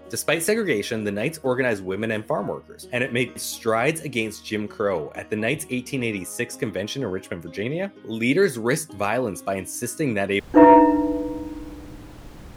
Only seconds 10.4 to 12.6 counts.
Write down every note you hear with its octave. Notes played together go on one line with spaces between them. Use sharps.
D4 D#4 B4 E5 A#5